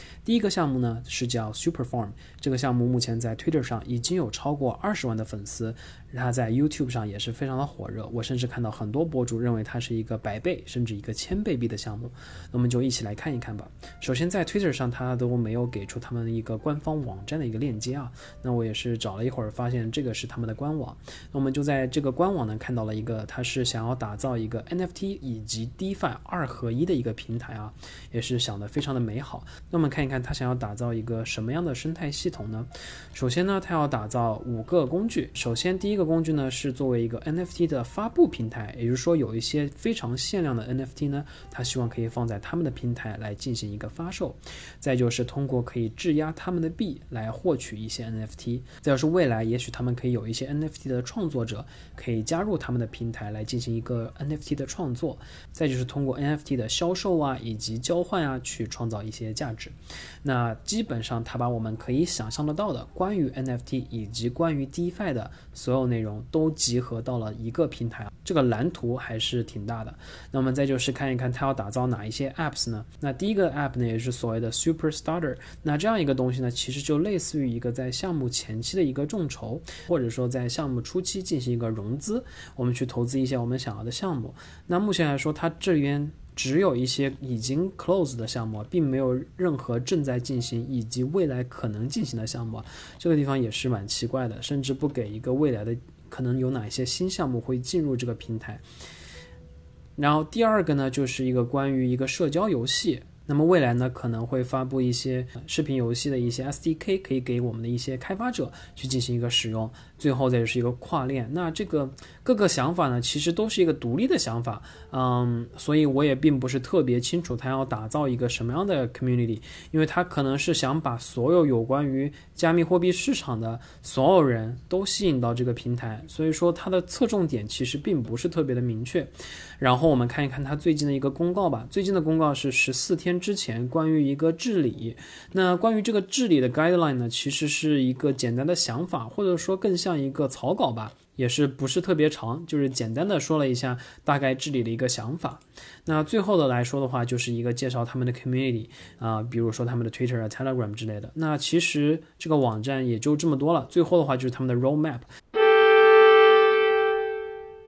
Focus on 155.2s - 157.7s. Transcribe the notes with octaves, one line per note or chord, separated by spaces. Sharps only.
G4 A4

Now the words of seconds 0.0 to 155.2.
第一个项目呢是叫 Superform，这个项目目前在 Twitter 上已经有超过二十万的粉丝，它在 YouTube 上也是非常的火热。我甚至看到很多博主认为它是一个百倍甚至一个千倍币的项目。那我们就一起来看一看吧。首先在 Twitter 上，它都没有给出他们一个官方网站的一个链接啊。那我也是找了一会儿。发现这个是他们的官网，那我们就在这个官网呢看到了一个，他是想要打造一个 NFT 以及 DeFi 二合一的一个平台啊，也是想的非常的美好。那我们看一看他想要打造一个什么样的生态系统呢？首先呢，他要打造五个工具。首先第一个工具呢是作为一个 NFT 的发布平台，也就是说有一些非常限量的 NFT 呢，他希望可以可以放在他们的平台来进行一个发售。再就是通过可以质押他们的币来获取一些 NFT。再就是未来。也许他们可以有一些 NFT 的创作者 可以加入他们的平台来进行一个 NFT 的创作，再就是通过 NFT 的销售啊以及交换啊去创造一些价值。那基本上他把我们可以想象得到的关于 NFT 以及关于 DeFi 的所有内容都集合到了一个平台，这个蓝图还是挺大的。那我们再就是看一看他要打造哪一些 Apps 呢？那第一个 App 呢也是所谓的 Super Starter，那这样一个东西呢，其实就类似于一个在项目前期的一个众。筹，或者说在项目初期进行一个融资，我们去投资一些我们想要的项目。那目前来说，它这边只有一些已经 close 的项目，并没有任何正在进行以及未来可能进行的项目。这个地方也是蛮奇怪的，甚至不给一个未来的可能有哪一些新项目会进入这个平台。然后第二个呢，就是一个关于一个社交游戏。那么未来呢，可能会发布一些视频游戏的一些 SDK，可以给我们的一些开发者去进行一个使用。最后再就是一个跨链。那这个各个想法呢，其实都是一个独立的想法，嗯，所以我也并不是特别清楚他要打造一个什么样的 community，因为他可能是想把所有有关于加密货币市场的所有人都吸引到这个平台，所以说它的侧重点其实并不是特别的明确。然后我们看一看他最近的一个公告吧，最近的公告是十四天。之前关于一个治理，那关于这个治理的 guideline 呢，其实是一个简单的想法，或者说更像一个草稿吧。也是不是特别长，就是简单的说了一下大概治理的一个想法。那最后的来说的话，就是一个介绍他们的 community 啊，比如说他们的 Twitter 啊、Telegram 之类的。那其实这个网站也就这么多了。最后的话就是他们的 roadmap。